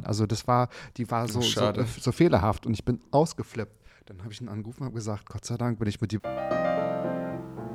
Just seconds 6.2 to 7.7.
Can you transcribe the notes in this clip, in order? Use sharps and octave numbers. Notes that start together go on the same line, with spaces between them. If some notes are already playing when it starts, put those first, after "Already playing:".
C2 D5 F5
D#5 G5
C3 F3 C4 D#5 G5
D5 F5
C2 A4
C3 F3 C4
C2
A#2 A3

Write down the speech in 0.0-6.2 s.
Also das war, die war so, so, so fehlerhaft und ich bin ausgeflippt. Dann habe ich ihn angerufen und habe gesagt, Gott sei Dank bin ich mit dir